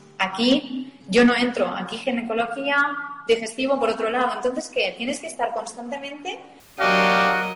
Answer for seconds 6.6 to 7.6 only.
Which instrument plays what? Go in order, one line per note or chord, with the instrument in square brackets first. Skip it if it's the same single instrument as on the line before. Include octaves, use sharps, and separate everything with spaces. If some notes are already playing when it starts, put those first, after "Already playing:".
[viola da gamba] F#3 A#4 D#5 [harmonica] D4 G4 F5 [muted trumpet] F#4